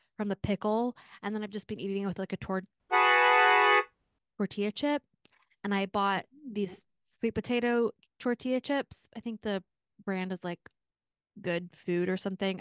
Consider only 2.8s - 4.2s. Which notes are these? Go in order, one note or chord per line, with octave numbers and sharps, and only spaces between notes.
F#4 G#4 B4 F#5 A5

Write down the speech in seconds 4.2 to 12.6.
tortilla chip, and I bought these mm-hmm. sweet potato tortilla chips. I think the brand is like Good Food or something.